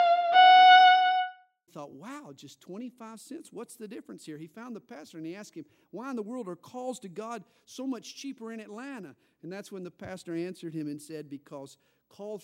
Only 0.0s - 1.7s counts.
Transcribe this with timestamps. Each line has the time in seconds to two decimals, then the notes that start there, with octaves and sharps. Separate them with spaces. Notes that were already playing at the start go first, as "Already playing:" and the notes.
Already playing: F5
0.34 F#5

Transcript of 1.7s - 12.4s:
thought, wow, just 25 cents? What's the difference here? He found the pastor and he asked him, why in the world are calls to God so much cheaper in Atlanta? And that's when the pastor answered him and said, because calls